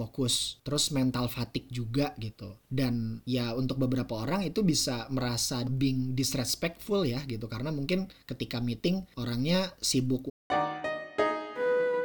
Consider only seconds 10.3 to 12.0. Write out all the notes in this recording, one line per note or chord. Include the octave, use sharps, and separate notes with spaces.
D#3 D5 F#5
D#5
D#4 G#4
B4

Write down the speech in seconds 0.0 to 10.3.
fokus. Terus mental fatigue juga gitu. Dan ya untuk beberapa orang itu bisa merasa being disrespectful ya gitu. Karena mungkin ketika meeting orangnya sibuk